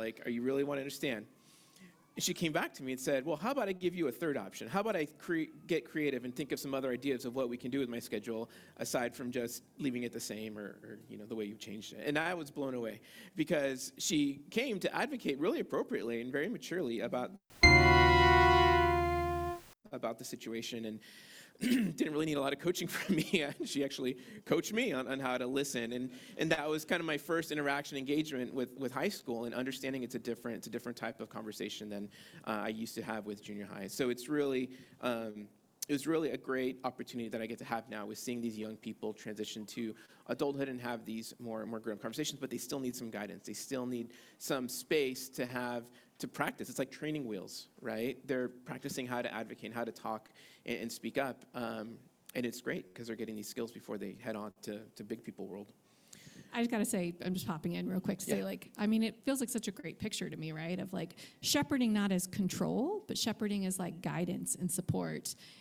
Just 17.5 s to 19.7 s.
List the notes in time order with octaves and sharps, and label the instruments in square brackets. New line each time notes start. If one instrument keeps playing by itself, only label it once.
[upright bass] D#2 C#3 [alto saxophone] F4 [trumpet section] F#4 B5 [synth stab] C7